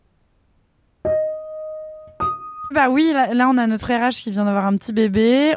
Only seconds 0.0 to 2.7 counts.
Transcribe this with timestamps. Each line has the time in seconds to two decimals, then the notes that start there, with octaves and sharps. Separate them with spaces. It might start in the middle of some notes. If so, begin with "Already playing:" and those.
1.05 D#5
2.20 D#6